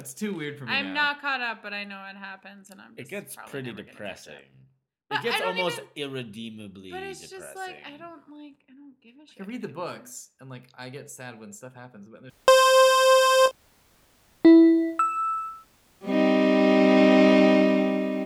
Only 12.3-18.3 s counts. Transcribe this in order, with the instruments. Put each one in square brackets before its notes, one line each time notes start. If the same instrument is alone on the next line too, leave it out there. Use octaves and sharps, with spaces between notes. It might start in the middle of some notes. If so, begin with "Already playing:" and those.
[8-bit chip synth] C5
[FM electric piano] E4
E6
[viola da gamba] G3 C4 D#4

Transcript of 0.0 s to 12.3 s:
It's too weird for me I'm now. not caught up, but I know it happens, and I'm. It gets pretty never gonna catch depressing. Up. It gets almost even- irredeemably But it's depressing. just like I don't like. I don't give a shit. i read the books and like I get sad when stuff happens, but in the